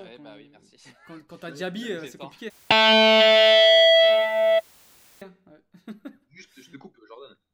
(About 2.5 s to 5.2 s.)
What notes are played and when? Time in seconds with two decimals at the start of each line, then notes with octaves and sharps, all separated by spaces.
2.71 E5 A5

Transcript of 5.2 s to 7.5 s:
Hein. Ouais. Juste, je te coupe, Jordan.